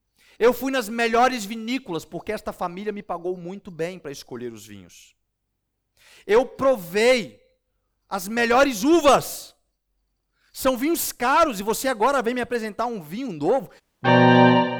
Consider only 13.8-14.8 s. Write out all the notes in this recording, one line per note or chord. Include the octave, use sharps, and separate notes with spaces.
B2 F3 D5 G5 A#5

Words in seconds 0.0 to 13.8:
Eu fui nas melhores vinícolas, porque esta família me pagou muito bem para escolher os vinhos. Eu provei as melhores uvas. São vinhos caros, e você agora vem me apresentar um vinho novo.